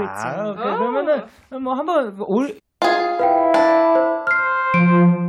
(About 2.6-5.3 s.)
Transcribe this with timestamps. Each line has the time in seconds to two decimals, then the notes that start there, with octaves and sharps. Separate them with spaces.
2.82 F4 G#4
3.19 E4 B4 F5 G5
3.54 D4
3.95 C5
4.27 C5 F6 C7
4.74 F3 D7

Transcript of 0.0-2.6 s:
있죠. 아, 오케이. 그러면은 뭐 한번 올,